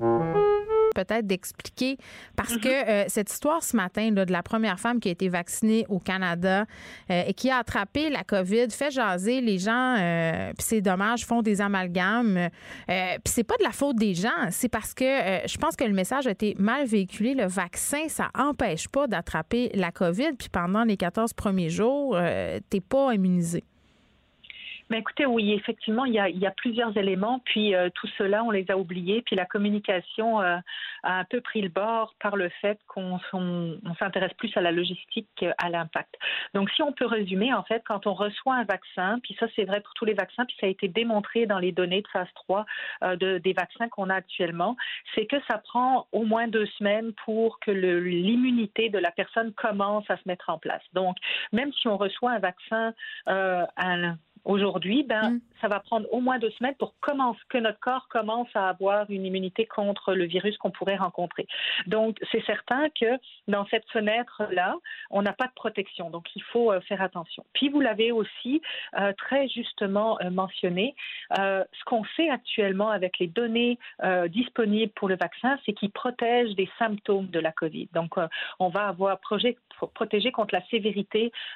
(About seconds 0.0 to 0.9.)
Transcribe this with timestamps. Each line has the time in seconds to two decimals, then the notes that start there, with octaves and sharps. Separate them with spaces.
0.01 A#2
0.18 E3
0.34 G#4
0.65 A4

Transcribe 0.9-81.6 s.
peut-être d'expliquer parce que mhm. cette histoire ce matin là, de la première femme qui a été vaccinée au Canada et qui a attrapé la COVID fait jaser les gens. Puis c'est dommage, font des amalgames. Puis c'est pas de la faute des gens, c'est parce que euh, je pense que le message a été mal véhiculé. Le vaccin, ça empêche pas d'attraper la COVID. Puis pendant les 14 premiers jours, euh, tu n'es pas immunisé. Mais écoutez, oui, effectivement, il y a, il y a plusieurs éléments, puis euh, tout cela, on les a oubliés, puis la communication euh, a un peu pris le bord par le fait qu'on on, s'intéresse plus à la logistique qu'à l'impact. Donc, si on peut résumer, en fait, quand on reçoit un vaccin, puis ça, c'est vrai pour tous les vaccins, puis ça a été démontré dans les données de phase 3 euh, de, des vaccins qu'on a actuellement, c'est que ça prend au moins deux semaines pour que l'immunité de la personne commence à se mettre en place. Donc, même si on reçoit un vaccin, un Aujourd'hui, ben, mm. Ça va prendre au moins deux semaines pour que notre corps commence à avoir une immunité contre le virus qu'on pourrait rencontrer. Donc, c'est certain que dans cette fenêtre-là, on n'a pas de protection. Donc, il faut euh, faire attention. Puis, vous l'avez aussi euh, très justement euh, mentionné. ce qu'on sait actuellement avec les données disponibles pour le vaccin, c'est qu'il protège des symptômes de la COVID. Donc, on va avoir projet, protégé contre la sévérité